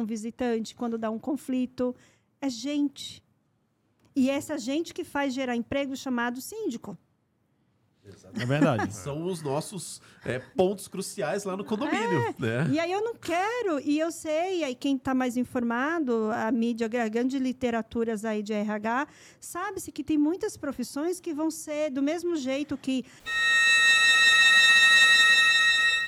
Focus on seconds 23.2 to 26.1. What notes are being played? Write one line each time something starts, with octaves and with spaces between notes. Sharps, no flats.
E6 A#6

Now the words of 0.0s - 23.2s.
visitante quando dá um conflito. É gente. E é essa gente que faz gerar emprego chamado síndico. É verdade. São os nossos é, pontos cruciais lá no condomínio. É. Né? E aí eu não quero, e eu sei, aí quem está mais informado, a mídia, grande literaturas aí de RH, sabe-se que tem muitas profissões que vão ser do mesmo jeito que